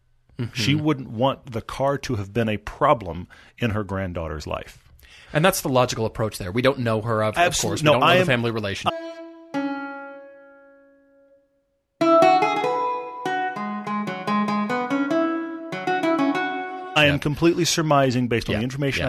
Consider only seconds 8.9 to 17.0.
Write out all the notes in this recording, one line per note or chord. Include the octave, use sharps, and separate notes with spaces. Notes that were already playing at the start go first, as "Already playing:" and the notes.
Already playing: E4
C#4
E4
F#4
G#4
G#4
B4
F#4
G#3
G#3
F#3
G#3
G#3
B3
C#4
E4
F#3
F#4
E4
C#4
F#4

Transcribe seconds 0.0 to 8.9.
Mm-hmm. She wouldn't want the car to have been a problem in her granddaughter's life. and that's the logical approach there. We don't know her, of, of course. We No, don't know I the am, family relationship.